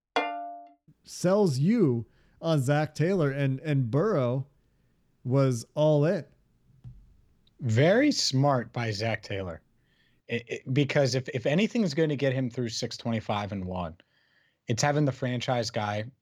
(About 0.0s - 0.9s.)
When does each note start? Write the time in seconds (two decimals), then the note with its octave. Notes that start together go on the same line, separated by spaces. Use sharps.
0.16 D4 F5